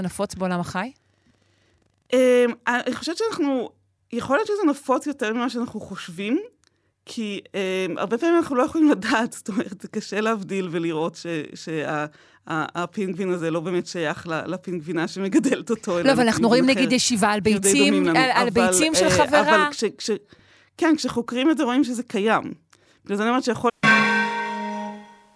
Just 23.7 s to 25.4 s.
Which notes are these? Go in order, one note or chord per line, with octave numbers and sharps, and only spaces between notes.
G#3 A#4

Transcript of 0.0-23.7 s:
נפוץ בעולם החי? אה, אני חושבת שאנחנו, יכול להיות שזה נפוץ יותר ממה שאנחנו חושבים, כי אה, הרבה פעמים אנחנו לא יכולים לדעת, זאת אומרת, זה קשה להבדיל ולראות שהפינגווין הזה לא באמת שייך לפינגווינה שמגדלת אותו. לא, אבל אנחנו רואים נגיד. ישיבה על ביצים, לנו, על, על ביצים של אה, חברה. אבל כש, כש, כן, כשחוקרים את זה רואים שזה קיים. בגלל זה אני אומרת שיכול